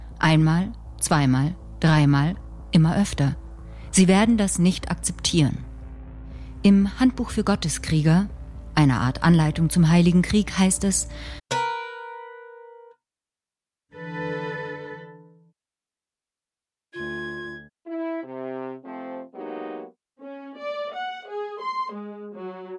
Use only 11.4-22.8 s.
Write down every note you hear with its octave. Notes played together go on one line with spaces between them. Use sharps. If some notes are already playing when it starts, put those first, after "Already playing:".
A#4 B4
D3 E3 A4 B4
D2 F4 G#6
E4
C3
C3 F3 A3 C4
F#3 G#3 A#3 B3 D#4 G4
C#4
D5
F#5
G#4
C6
G#3
F#3